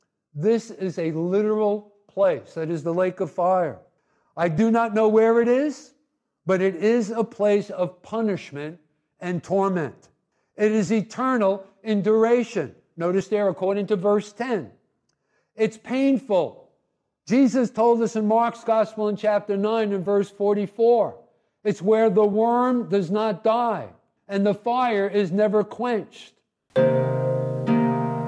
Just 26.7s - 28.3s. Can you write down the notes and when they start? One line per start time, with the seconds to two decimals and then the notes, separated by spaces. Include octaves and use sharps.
26.76 C3 D#3 A#3 D#4 C5
27.67 C3 D#3 A#3 D#4